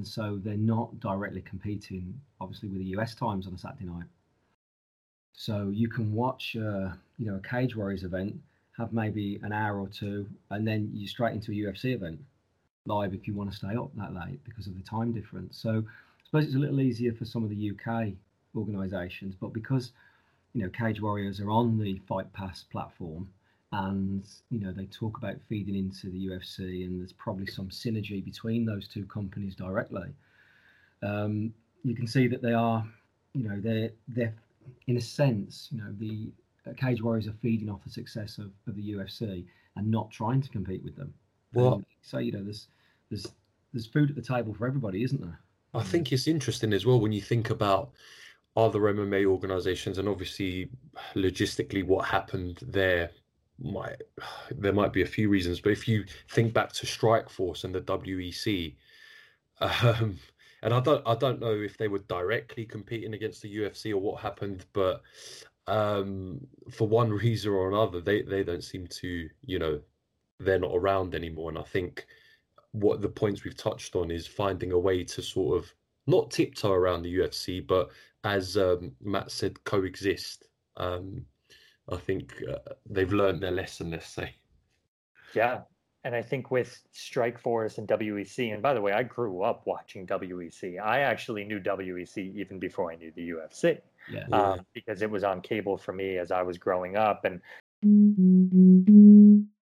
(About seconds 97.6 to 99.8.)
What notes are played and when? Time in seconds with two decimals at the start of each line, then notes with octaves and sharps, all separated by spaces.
97.84 G#3
98.18 F#3
98.53 F#3
98.87 G#3